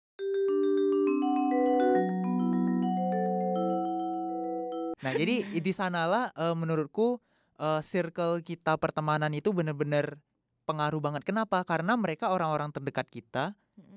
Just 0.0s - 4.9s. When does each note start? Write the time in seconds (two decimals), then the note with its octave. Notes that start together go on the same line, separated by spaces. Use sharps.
0.19 G4
0.34 G4
0.48 D4
0.63 G4
0.77 G4
0.92 D4
1.07 C4
1.22 F#5
1.36 C4
1.51 B4
1.66 F#5
1.80 F#4
1.95 F#3
2.09 F#3
2.24 B3
2.39 E4
2.53 F#3
2.68 F#3
2.82 F#5
2.97 C5
3.12 A4
3.26 A4
3.41 C5
3.56 E4
3.70 F#5
3.85 E4
3.99 E4
4.14 F#5
4.29 B4
4.44 B4
4.58 F#5
4.72 E4